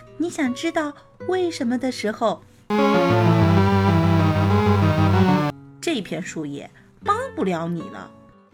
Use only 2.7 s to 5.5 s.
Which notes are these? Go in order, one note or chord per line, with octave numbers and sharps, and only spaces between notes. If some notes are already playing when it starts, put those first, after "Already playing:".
Already playing: G#3
C#4
F3
A2
E3
G2
G3
G2
E3
G2
D#3
G2
G#3
G2
D#3
G2
F#3
D3